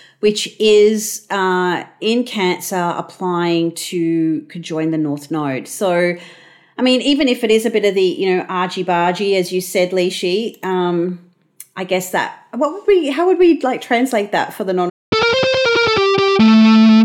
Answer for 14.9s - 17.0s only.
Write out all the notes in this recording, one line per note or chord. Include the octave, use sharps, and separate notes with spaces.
A4
A#4
C5
C5
C5
A#4
A#4
A4
G4
G4
A3